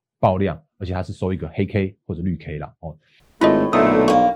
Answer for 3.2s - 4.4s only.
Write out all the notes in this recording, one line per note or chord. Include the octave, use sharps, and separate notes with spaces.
G#1 A2 A3 E4 F4 D#5
B1 A#2 D3 A3 D#6
G2 A#3 C#6